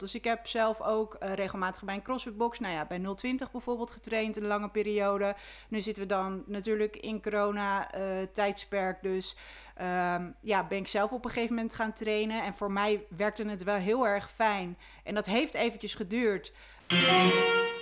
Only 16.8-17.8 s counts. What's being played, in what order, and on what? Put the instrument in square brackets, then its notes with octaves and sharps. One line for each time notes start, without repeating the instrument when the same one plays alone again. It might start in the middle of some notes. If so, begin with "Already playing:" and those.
[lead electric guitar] F3
C4
F#4
F#3
A#4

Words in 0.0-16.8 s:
Dus ik heb zelf ook uh, regelmatig bij een CrossFit box, nou ja, bij 020 bijvoorbeeld getraind een lange periode. Nu zitten we dan natuurlijk in corona uh, tijdsperk. Dus um, ja, ben ik zelf op een gegeven moment gaan trainen. En voor mij werkte het wel heel erg fijn. En dat heeft eventjes geduurd.